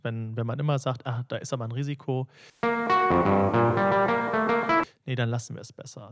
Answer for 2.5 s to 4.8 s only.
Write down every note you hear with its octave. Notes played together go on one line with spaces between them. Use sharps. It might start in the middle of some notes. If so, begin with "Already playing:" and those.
A#3
F#4
F2
G2
A#2
G3
G3
A#3
A3
A#3
E4